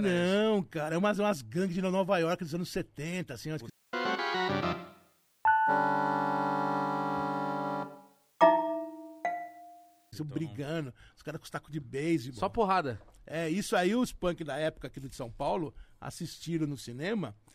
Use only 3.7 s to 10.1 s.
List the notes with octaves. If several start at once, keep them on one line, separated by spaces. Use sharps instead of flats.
B3 F4 F#4 C5
G3 A3 C4 F#4 C#5 F#5
F4 G4 G#4 B5 C#6
F#3 F#4 A#5 B5
G2 C#3 G3 D4
F2 F3 G3 D#4 D5 E5
A5 F#6
D3 G3 C#4
D#4 E4 E5 A#5 D6
F5